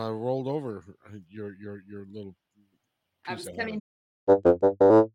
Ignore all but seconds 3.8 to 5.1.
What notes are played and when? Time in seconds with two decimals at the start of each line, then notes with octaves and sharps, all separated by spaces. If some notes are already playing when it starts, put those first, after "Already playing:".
4.28 G2
4.45 F2
4.62 G2
4.80 G2
4.90 A2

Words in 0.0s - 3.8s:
uh, rolled over your your your little I was coming